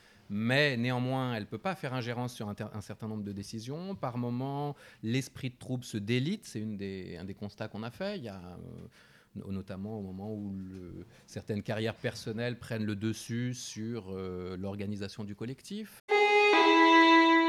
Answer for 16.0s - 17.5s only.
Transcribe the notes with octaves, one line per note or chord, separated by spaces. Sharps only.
G#4
E4